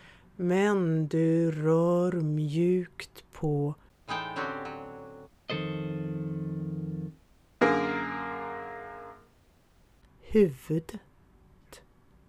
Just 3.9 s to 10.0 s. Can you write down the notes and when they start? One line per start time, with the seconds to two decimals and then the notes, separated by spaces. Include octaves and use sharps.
4.08 A2 E3 G#3 D#4 G5 A5
4.36 D3 F#3 C4 C#4 F#4 G4
4.65 F#3
5.50 F2 D#3 E3 A4 C5 D#5
7.61 F#2 D3 A#3 G#4 A#4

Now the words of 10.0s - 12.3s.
huvudet.